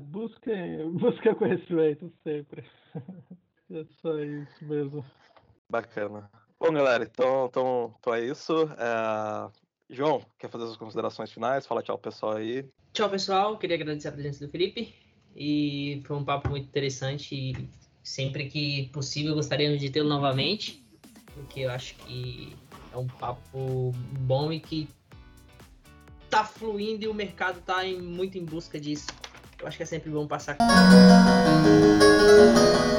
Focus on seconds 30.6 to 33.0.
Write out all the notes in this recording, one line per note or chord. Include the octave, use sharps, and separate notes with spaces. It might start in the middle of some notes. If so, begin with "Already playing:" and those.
Already playing: A#3
C#5
F#2 B4
B2 B4
A#3
B2
D#3
G#2
G#2
G#3 C#5
G#3
E5
A#2
B2 D#5
B2